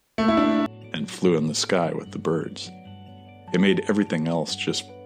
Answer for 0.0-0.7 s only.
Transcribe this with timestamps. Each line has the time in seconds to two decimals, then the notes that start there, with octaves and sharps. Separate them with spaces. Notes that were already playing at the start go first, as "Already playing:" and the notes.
0.18 A3
0.28 E4
0.37 D4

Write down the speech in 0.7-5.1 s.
and flew in the sky with the birds. It made everything else just